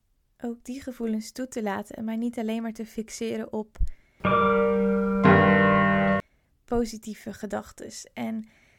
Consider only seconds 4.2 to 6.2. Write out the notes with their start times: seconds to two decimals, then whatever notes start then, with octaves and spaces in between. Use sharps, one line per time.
4.25 G3 A#4 D6
5.24 G2 D#3 C6